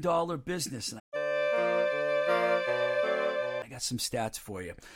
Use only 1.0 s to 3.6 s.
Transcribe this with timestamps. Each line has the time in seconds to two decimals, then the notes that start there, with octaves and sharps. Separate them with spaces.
1.14 D3 C5 D5
1.52 F3 A#3
1.90 D3
2.27 F3 A#3
2.64 B2
3.02 F#3 A3 C4
3.40 B2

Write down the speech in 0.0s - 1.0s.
dollar business, and